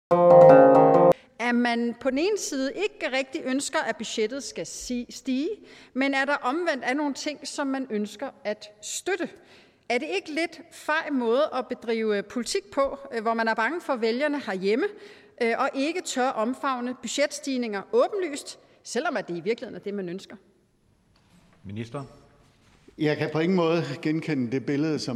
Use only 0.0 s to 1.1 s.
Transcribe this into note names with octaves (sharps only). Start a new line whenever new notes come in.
F3
D#3
D#3
C#3
D#3
F3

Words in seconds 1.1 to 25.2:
at man på den ene side ikke rigtig ønsker, at budgettet skal stige, men er der omvendt er nogle ting, som man ønsker at støtte. Er det ikke lidt fej måde at bedrive politik på, øh, hvor man er bange for vælgerne herhjemme, øh, og ikke tør omfavne budgetstigninger åbenlyst, selvom at det i virkeligheden er det, man ønsker? Minister. Jeg kan på ingen måde genkende det billede, som